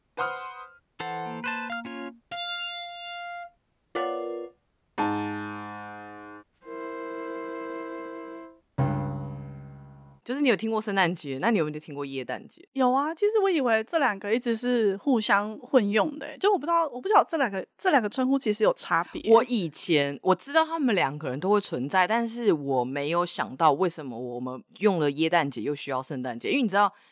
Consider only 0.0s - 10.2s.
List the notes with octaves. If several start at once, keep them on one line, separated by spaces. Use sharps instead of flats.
B4 C5 F#5 C6 D#6 F6
E3 A4 C5 F#5
A#3
B4 C5 A5
F5 F6
C#4 F4 C#5
F5
B3 F4 A#4 C#5 D5
G#2 A5
E4 A#4 C5
C#2 G2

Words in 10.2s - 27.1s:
就是你有听过圣诞节，那你有没有听过耶诞节？有啊，其实我以为这两个一直是互相混用的，就我不知道，我不知道这两个这两个称呼其实有差别。我以前我知道他们两个人都会存在，但是我没有想到为什么我们用了耶诞节又需要圣诞节，因为你知道